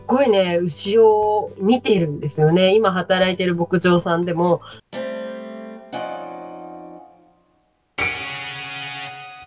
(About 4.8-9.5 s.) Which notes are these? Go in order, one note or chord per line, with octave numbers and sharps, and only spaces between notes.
G3 A3 C4
F2 C#4 D#4 D5 F#5
C#3 C#4 F#5 D#6 C#7 D7